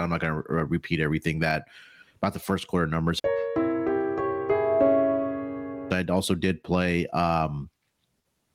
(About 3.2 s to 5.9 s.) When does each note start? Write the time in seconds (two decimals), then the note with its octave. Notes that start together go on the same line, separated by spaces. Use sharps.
3.24 A#4 C#5
3.56 C4 E4
3.86 C4 G4
4.17 G4 C#5
4.49 E4 G#4
4.80 C#4 C#5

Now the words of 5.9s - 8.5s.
I also did play, um,